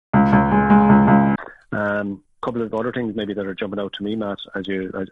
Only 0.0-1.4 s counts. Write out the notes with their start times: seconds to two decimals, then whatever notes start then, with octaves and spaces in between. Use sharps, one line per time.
0.13 C#2
0.32 C#2
0.51 G#3
0.70 G#3
0.89 C#2
1.07 C#2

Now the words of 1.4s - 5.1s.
A couple of other things maybe that are jumping out to me, Matt, as you as,